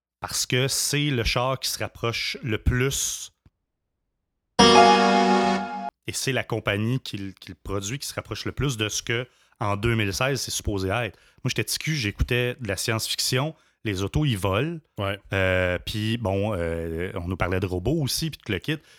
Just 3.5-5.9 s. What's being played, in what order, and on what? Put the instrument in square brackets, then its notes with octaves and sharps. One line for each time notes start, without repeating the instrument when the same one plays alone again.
[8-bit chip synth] G3 B3 F#4 [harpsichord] A#3
[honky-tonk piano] F5 G#5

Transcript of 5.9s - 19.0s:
et c'est la compagnie qui, le produit qui se rapproche le plus de ce que en 2016 c'est supposé être. Moi, j'étais TQ, j'écoutais de la science-fiction. Les autos, ils volent. Ouais. Euh, puis, bon, euh, on nous parlait de robots aussi, puis de le kit.